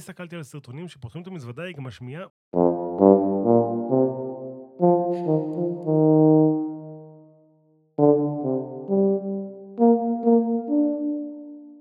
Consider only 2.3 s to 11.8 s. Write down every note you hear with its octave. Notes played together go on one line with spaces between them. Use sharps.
F2
G2
A#2
C3
F3
D#3
F3
D#3
D3
C3
G3
A#3
A#3
D4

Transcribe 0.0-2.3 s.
הסתכלתי על הסרטונים שפותחים את המזוודה, היא גם משמיעה